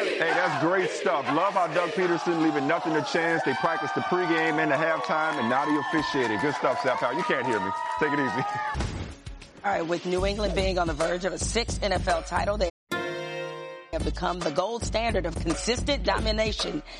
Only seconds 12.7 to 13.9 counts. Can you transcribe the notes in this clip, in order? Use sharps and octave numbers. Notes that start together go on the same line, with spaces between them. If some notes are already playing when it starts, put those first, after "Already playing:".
D#3 F4 A#4 C5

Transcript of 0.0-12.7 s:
Hey, that's great stuff. Love how Doug Pederson leaving nothing to chance. They practiced the pregame and the halftime, and now they officiated. Good stuff, Sal Powell. You can't hear me. Take it easy. All right, with New England being on the verge of a sixth NFL title, they